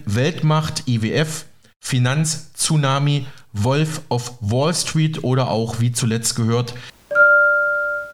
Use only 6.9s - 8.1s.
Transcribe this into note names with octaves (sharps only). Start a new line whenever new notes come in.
D5 F6